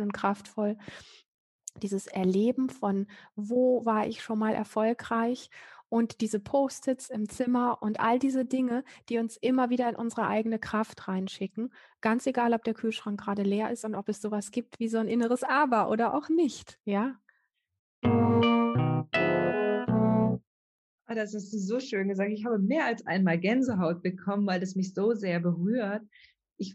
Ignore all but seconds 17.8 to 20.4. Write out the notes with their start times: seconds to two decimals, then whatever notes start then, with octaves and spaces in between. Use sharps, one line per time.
18.05 G#2 B2 A#3
18.43 D5
18.75 B2 D#3
19.14 G#2 D3 F3 B3 E5
19.53 G#3
19.88 B1 A3